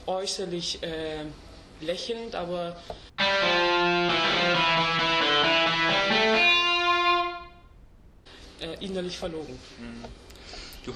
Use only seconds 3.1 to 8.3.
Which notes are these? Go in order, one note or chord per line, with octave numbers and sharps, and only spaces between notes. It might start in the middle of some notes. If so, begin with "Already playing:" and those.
G3
F3
E3
G3
F3
E3
E3
E3
D3
E3
E3
G3
A3
F4